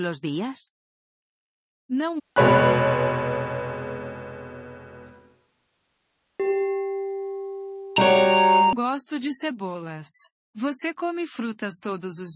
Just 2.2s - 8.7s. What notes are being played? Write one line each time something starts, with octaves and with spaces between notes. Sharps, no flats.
F1 B2 G#3 C#5 B5 F#6
G4
G3 F#4 C#5 A#5